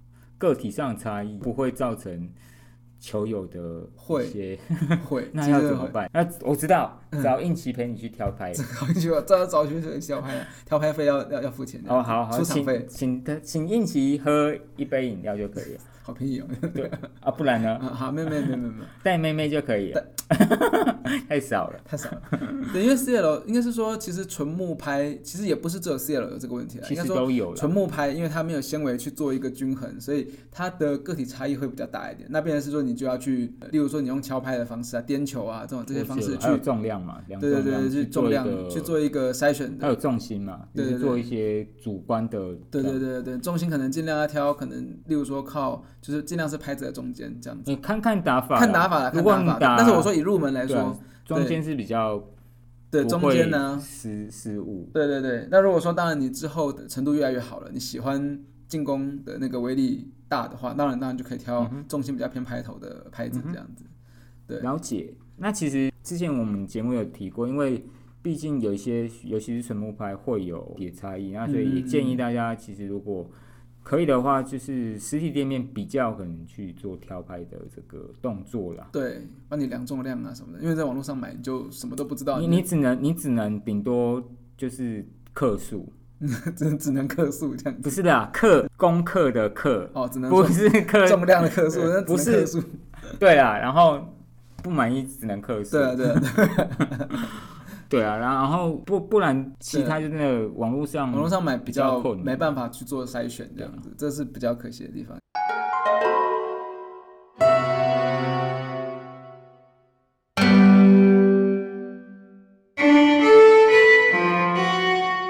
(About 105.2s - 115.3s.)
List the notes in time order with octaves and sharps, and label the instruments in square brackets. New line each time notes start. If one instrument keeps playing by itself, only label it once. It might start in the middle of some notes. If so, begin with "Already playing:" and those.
[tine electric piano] F#5 G#5
[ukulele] A#4
[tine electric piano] C6
[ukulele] D#5 F5
[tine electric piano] F#4 A4 [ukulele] C5 B5
[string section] C3 B3 F#4 [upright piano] E5
[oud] G3 B3
[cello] D4
A4
B4
F3
F#4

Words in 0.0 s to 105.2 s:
个体上的差异，不会造成球友的会一些，会， 那？要怎么办？那我知道，只要应奇陪你去挑拍。找找去挑拍，挑拍费要要要付钱。哦，子好好，请出场费请他请应奇喝一杯饮料就可以了。好便宜哦。对啊，不然呢， 啊，好，没有没有没有没有没有。带妹妹就可以了。太少了。太少了。对，因为 CL 应该是说，其实纯木拍其实也不是只有 CL 有这个问题啊，其应该说实都有了纯木拍，因为它没有纤维去做一个均衡，所以它的个体差异会比较大一点。那变成是说，你就要去，呃例如说你用敲拍的方式啊、颠球啊这种这些方式去重量嘛，量对对对，去重量去做一个筛选的。还有重心嘛，对对做一些主观的。对对对对对，重心可能尽量要挑，可能例如说靠，就是尽量是拍子在中间这样子。你看看打法，看打法看打法但是我说以入门来说，中间是比较对中间呢，失失误。对对对，那如果说当然你之后的程度越来越好了，你喜欢进攻的那个威力大的话，当然当然就可以挑重心比较偏拍头的拍子这样子。对了解。那其实之前我们节目有提过，因为毕竟有一些，尤其是纯木拍会有也差异，那所以也建议大家，其实如果可以的话，就是实体店面比较可能去做挑拍的这个动作啦。对，帮你量重量啊什么的，因为在网络上买你就什么都不知道，你你只能你只能顶多就是克数，只只能克数这样子。不是的啊，克功课的克，哦，只能不是克重量的克数，那不是能克数。对啊，然后不满意只能克数。对啊，对啊，对啊对啊，然后不不然其他就那个网络上网络上买比比较没办法去做筛选这样子，这是比较可惜的地方。